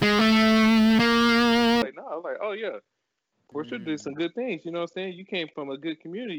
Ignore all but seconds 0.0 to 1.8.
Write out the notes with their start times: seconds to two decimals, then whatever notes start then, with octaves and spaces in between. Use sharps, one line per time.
0.03 G#3
0.19 A3
1.00 A#3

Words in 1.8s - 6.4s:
Like, no, I'm like, oh yeah, Fort Smith did some good things. You know what I'm saying? You came from a good community.